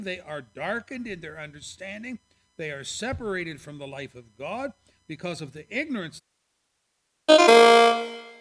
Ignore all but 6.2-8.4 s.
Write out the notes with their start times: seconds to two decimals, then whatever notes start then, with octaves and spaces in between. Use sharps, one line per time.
7.29 D#4
7.38 F4
7.48 A#3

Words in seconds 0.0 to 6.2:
they are darkened in their understanding. They are separated from the life of God because of the ignorance